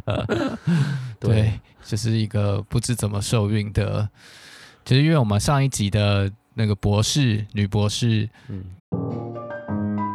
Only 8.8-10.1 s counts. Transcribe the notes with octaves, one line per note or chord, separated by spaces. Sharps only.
D#1
A#2
D5
G6
G#2
B5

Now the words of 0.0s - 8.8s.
对。对，就是一个不知怎么受孕的，就是因为我们上一集的那个博士女博士，嗯。